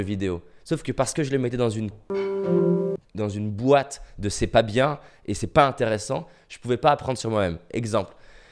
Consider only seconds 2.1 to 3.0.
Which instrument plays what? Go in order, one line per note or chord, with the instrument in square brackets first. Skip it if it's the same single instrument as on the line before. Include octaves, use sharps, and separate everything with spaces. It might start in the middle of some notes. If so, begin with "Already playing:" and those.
Already playing: [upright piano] G3
[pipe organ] F3 [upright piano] G3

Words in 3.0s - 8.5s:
dans une boîte de c'est pas bien et c'est pas intéressant, je pouvais pas apprendre sur moi-même. Exemple,